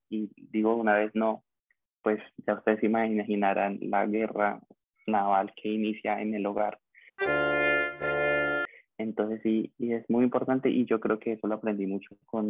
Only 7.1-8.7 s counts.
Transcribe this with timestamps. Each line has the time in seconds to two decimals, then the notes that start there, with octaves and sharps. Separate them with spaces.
7.20 G4
7.24 D2 D3 F4
8.00 D2 D3 F4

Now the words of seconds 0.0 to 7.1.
y digo una vez no, pues ya ustedes imaginarán la guerra naval que inicia en el hogar.